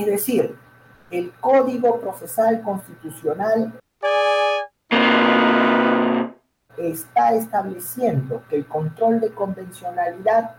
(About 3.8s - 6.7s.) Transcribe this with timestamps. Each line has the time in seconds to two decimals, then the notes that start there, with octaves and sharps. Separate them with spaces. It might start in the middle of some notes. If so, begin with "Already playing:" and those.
4.03 G#4 D5 G#5
4.92 C3 A#3 D#4 F4 B4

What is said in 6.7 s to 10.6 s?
está estableciendo que el control de convencionalidad